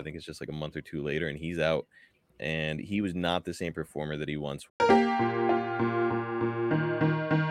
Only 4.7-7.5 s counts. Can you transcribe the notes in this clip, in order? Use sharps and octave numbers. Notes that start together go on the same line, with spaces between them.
A#4
A#3 G4
A#2
F4
A#2
A#2
A#2
D#3
D#3
D#3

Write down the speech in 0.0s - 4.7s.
think it's just like a month or two later, and he's out. And he was not the same performer that he once